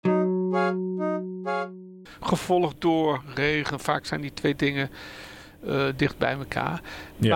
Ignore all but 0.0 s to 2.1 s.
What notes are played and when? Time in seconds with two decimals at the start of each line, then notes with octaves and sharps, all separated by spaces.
0.05 F#3 D#4
0.52 G#4 C#5 F5 G#5
0.99 D#4
1.46 G#4 C#5 F5 G#5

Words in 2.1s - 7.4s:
gevolgd door regen. Vaak zijn die twee dingen eh, dicht bij elkaar. Ja.